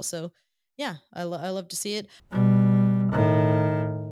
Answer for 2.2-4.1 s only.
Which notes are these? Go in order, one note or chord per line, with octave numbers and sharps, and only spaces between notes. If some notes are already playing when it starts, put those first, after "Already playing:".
B2 G3
A2 D#3